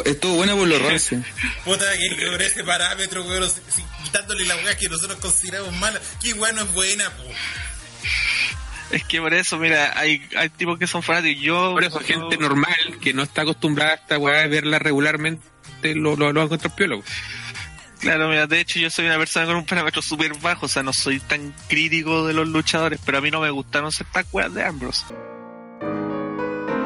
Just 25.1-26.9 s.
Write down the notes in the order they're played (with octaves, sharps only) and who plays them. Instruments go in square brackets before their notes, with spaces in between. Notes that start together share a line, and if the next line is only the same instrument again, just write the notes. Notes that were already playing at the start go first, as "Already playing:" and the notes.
Already playing: [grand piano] A#2 F3 A#3 D4 C#5
G#2 D#3 G#3 B3 D#4 D5
C#5
B4
D3 F3 A3 C4 A#4